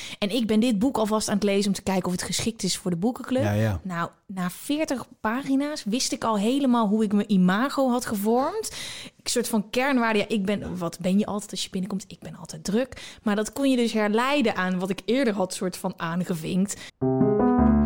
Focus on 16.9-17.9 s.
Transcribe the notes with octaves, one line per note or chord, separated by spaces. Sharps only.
C3
G#3
B3
D2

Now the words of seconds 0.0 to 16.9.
En ik ben dit boek alvast aan het lezen om te kijken of het geschikt is voor de boekenclub. Nou, na 40 pagina's wist ik al helemaal hoe ik mijn imago had gevormd. Een soort van kernwaarde. Ja, ik ben, wat ben je altijd als je binnenkomt? Ik ben altijd druk. Maar dat kon je dus herleiden aan wat ik eerder had soort van aangevinkt.